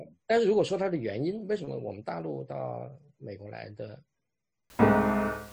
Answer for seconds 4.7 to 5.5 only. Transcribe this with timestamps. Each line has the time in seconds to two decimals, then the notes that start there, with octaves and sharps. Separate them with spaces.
4.79 C2 G#2 G#3 A3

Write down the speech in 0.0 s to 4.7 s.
但是如果说它的原因，为什么我们大陆到美国来的？